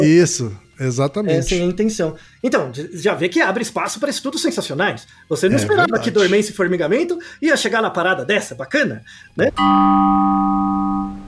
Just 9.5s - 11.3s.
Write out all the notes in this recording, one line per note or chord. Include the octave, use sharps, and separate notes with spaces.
G3 D4 G5 B5 C#6 D#6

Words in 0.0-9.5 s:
Isso, É, exatamente. sem a intenção. Então, já vê que abre espaço para estudos sensacionais. Você não É esperava verdade. que dormência e formigamento ia chegar na parada dessa, bacana, né?